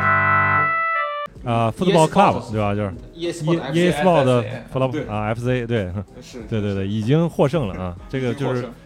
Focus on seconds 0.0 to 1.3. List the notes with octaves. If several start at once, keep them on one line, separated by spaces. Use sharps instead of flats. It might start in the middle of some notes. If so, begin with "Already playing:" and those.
Already playing: G2 D3 G3 E5
D5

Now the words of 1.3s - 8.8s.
啊、Football Club 对吧？就是 EA E Sport E 的对 Football 啊 FC 对是，对对对，已经获胜了啊！这个就是